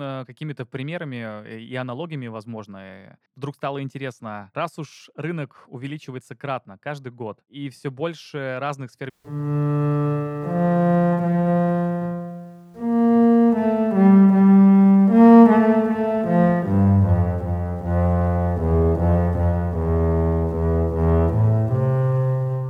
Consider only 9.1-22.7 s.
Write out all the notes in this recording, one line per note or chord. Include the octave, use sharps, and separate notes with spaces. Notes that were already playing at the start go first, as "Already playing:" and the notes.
D3
F3
F3
A#3
A3
G3
G3
A#3
A3
A3
F3
G2
F2
F2
F2
E2
F2
F2
E2
E2
E2
A2
C3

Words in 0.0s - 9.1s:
э, какими-то примерами э, и аналогиями, возможно. Вдруг стало интересно, раз уж рынок увеличивается кратно каждый год, и все больше разных сфер